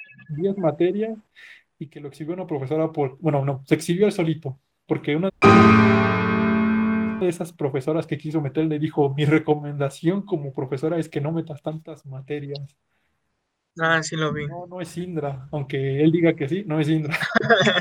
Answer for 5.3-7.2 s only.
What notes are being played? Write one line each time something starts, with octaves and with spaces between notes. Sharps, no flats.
F#1 A2 G4 D#6 D7